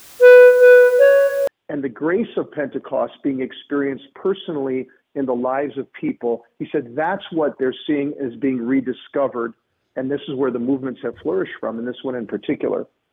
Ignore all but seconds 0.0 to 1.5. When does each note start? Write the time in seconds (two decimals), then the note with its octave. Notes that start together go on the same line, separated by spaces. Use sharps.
0.21 B4
0.60 B4
0.99 C#5